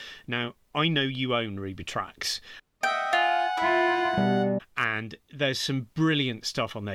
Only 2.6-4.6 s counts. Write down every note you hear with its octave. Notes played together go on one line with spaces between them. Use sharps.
D#5 E5 F#5 G5
F4 F#5 G#5
E4 F4 B5
B2 G3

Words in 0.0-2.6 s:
Now, I know you own Ruby Tracks,